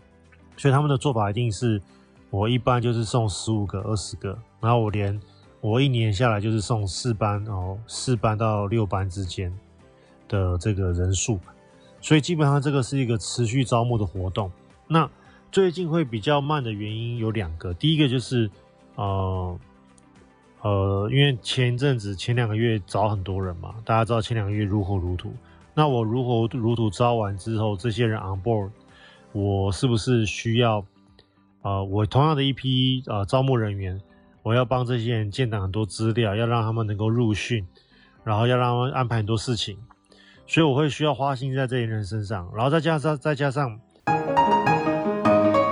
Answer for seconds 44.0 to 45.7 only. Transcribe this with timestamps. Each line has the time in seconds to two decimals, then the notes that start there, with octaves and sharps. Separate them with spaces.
44.07 D#3 G#5
44.27 C#4
44.37 A#5
44.46 G#3
44.51 A#5
44.66 D#3 G#5
44.86 D#4
45.05 G#3
45.25 G#2 D#5
45.44 D#4
45.54 C#5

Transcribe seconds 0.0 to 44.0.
所以他们的做法一定是，我一般就是送十五个、二十个，然后我连我一年下来就是送四班哦，四班到六班之间的这个人数，所以基本上这个是一个持续招募的活动。那最近会比较慢的原因有两个，第一个就是呃。呃，因为前一阵子前两个月招很多人嘛，大家知道前两个月如火如荼。那我如火如荼招完之后，这些人 on board，我是不是需要？呃，我同样的一批呃招募人员，我要帮这些人建档很多资料，要让他们能够入训，然后要让他们安排很多事情。所以我会需要花心在这些人身上，然后再加上再加上，